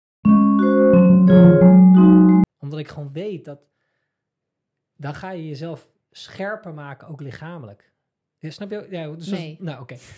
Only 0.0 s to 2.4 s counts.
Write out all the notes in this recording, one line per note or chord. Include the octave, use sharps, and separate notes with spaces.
G#3 C#4
F#4 C5
F#3 C4
F#3
F#3 F4 G#4 C#5
F3
D#3
F#3 G#3
C4 D#4 F#4
G#3